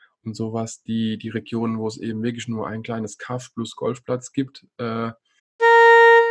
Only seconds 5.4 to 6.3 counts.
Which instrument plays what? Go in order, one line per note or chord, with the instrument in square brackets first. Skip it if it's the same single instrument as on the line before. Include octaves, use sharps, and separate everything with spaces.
[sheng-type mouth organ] A#4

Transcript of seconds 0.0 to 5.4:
und sowas, die, die Regionen, wo es eben wirklich nur ein kleines Kaff plus Golfplatz gibt, äh,